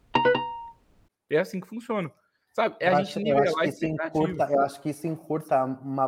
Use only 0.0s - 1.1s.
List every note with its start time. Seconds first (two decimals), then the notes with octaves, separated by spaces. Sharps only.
0.15 A#5
0.25 B4
0.35 A#5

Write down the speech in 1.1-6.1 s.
É assim que funciona. Sabe? É eu a gente nivelar eu acho, que encurta, eu acho que isso encurta uma